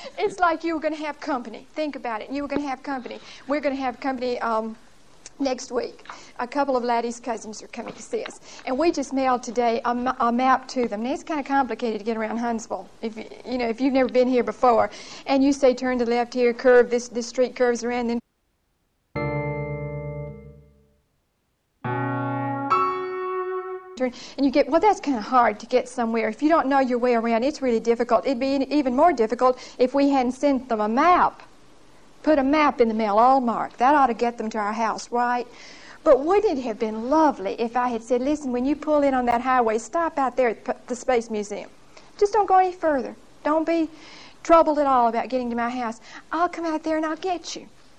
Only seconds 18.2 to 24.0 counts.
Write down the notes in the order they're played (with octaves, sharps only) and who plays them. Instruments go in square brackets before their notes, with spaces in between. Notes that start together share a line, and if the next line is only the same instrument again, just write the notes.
[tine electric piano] C#2 D3 A4 A#4 D5 C7
[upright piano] B2 [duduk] C#4
[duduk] F#4 [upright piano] C#6 E6